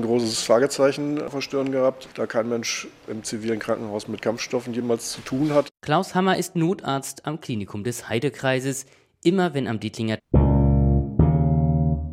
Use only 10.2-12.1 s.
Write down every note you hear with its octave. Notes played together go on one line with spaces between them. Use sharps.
C#2 A#2
D#2 C#3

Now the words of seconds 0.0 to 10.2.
ein großes Fragezeichen vor Stirn gehabt, da kein Mensch im zivilen Krankenhaus mit Kampfstoffen jemals zu tun hat. Klaus Hammer ist Notarzt am Klinikum des Heidekreises. Immer wenn am Dietlinger